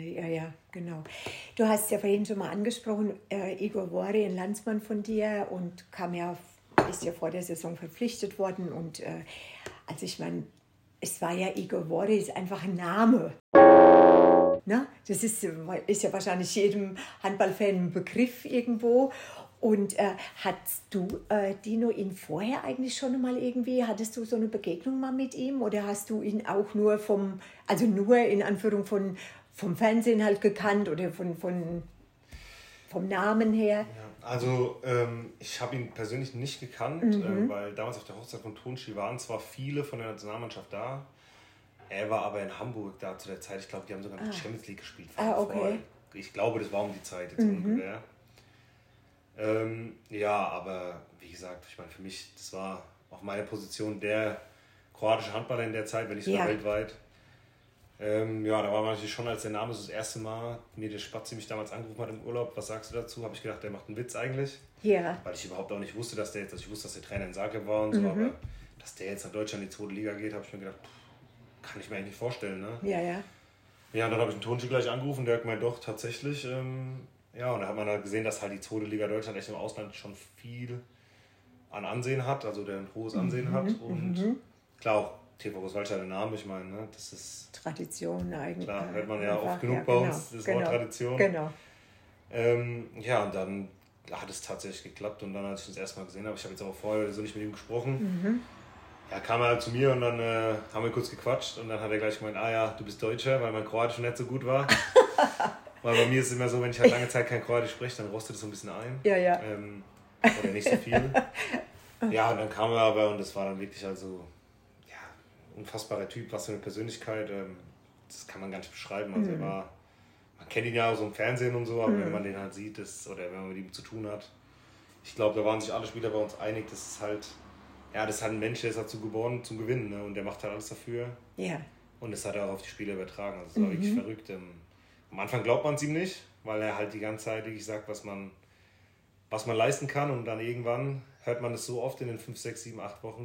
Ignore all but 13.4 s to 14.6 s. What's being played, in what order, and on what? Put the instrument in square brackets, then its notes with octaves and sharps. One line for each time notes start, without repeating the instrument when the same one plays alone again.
[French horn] F2 [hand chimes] E4 G#4 G5 [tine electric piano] C#5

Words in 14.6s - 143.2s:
Ne? Das ist, ist ja wahrscheinlich jedem Handballfan ein Begriff irgendwo. Und äh, hast du, äh, Dino, ihn vorher eigentlich schon mal irgendwie, hattest du so eine Begegnung mal mit ihm oder hast du ihn auch nur vom, also nur in Anführung von, vom Fernsehen halt gekannt oder von, von, vom Namen her? Ja, also ähm, ich habe ihn persönlich nicht gekannt, mhm. äh, weil damals auf der Hochzeit von Tonschi waren zwar viele von der Nationalmannschaft da, er war aber in Hamburg da zu der Zeit, ich glaube, die haben sogar noch ah. Champions League gespielt. Ah, okay. Ich glaube, das war um die Zeit jetzt mhm. ungefähr. Ähm, ja, aber wie gesagt, ich meine, für mich, das war auf meiner Position der kroatische Handballer in der Zeit, wenn nicht sogar ja. weltweit. Ähm, ja, da war man natürlich schon, als der Name so das erste Mal mir der Spatzi mich damals angerufen hat im Urlaub, was sagst du dazu? Habe ich gedacht, der macht einen Witz eigentlich. Ja. Weil ich überhaupt auch nicht wusste, dass der jetzt, also ich wusste, dass der Trainer in Zagreb war und so, mhm. aber dass der jetzt nach Deutschland in die zweite Liga geht, habe ich mir gedacht, pff, kann ich mir eigentlich nicht vorstellen, ne? Ja, ja. Ja, und dann habe ich einen Tonchi gleich angerufen, der hat gemeint, doch, tatsächlich, ähm, ja, und da hat man halt gesehen, dass halt die zweite Liga Deutschland echt im Ausland schon viel an Ansehen hat, also der ein hohes Ansehen mhm, hat. Und mhm. klar, auch TV Großwaldstadt der Name, ich meine, ne, das ist. Tradition eigentlich. Klar, hört man ja einfach, oft genug ja, bei genau, uns, das genau, Wort Tradition. Genau. Ähm, ja, und dann hat es tatsächlich geklappt und dann, als ich das erste Mal gesehen habe, ich habe jetzt auch vorher so nicht mit ihm gesprochen. Mhm. Ja, kam er halt zu mir und dann äh, haben wir kurz gequatscht und dann hat er gleich gemeint, ah ja, du bist Deutscher, weil mein Kroatisch nicht so gut war. Weil bei mir ist es immer so, wenn ich halt lange Zeit kein Kroatisch spreche, dann rostet es so ein bisschen ein. Ja, ja. Ähm, oder nicht so viel. ja, und dann kam er aber und das war dann wirklich also, ja, unfassbarer Typ, was für eine Persönlichkeit. Ähm, das kann man gar nicht beschreiben. Also mhm. er war, man kennt ihn ja auch so im Fernsehen und so, aber mhm. wenn man den halt sieht, das, oder wenn man mit ihm zu tun hat, ich glaube, da waren sich alle Spieler bei uns einig, das ist halt, ja, das ist halt ein Mensch, der ist dazu geboren zum Gewinnen, ne? Und der macht halt alles dafür. Ja. Und das hat er auch auf die Spieler übertragen. Also es war mhm. wirklich verrückt. Ähm, am Anfang glaubt man es ihm nicht, weil er halt die ganze Zeit wirklich sagt, was man, was man leisten kann. Und dann irgendwann hört man es so oft in den 5, 6, 7, 8 Wochen,